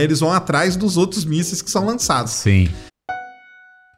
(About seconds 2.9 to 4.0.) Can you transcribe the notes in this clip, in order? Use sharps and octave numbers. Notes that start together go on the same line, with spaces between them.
F#5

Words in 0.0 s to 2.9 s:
Eles vão atrás dos outros mísseis que são lançados. Sim.